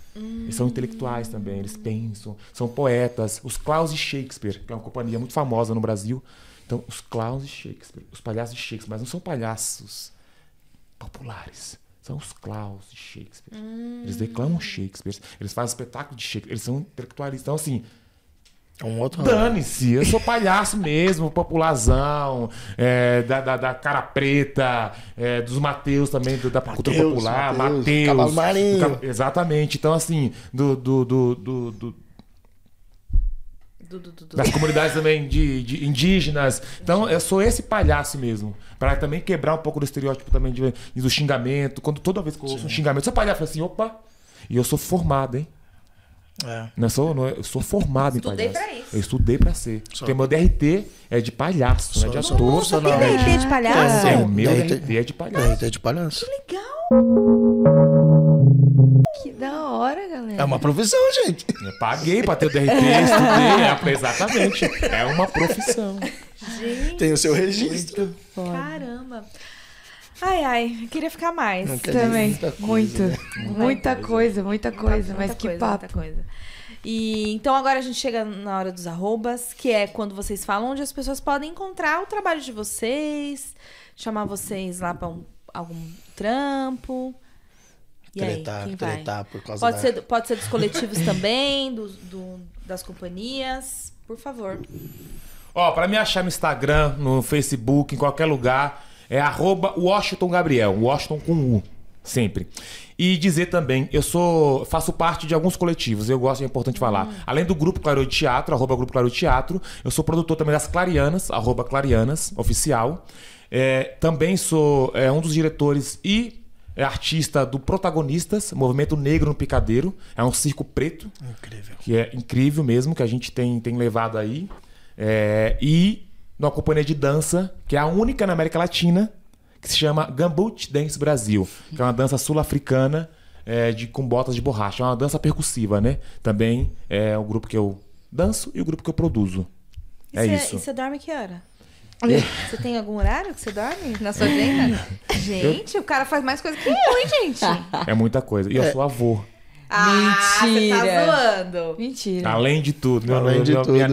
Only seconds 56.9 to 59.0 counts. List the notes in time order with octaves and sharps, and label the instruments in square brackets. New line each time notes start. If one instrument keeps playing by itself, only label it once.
[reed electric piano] A#3 C5
G#4
A#3
D#3 C#5
D#3
C3
C3